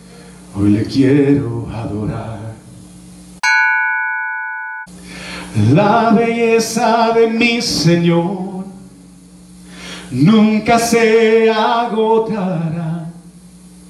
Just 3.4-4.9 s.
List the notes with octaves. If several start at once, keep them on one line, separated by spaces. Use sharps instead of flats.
A5 B5 F#6 G#6 C#7 D7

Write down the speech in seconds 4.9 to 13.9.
La belleza de mi Señor nunca se agotará.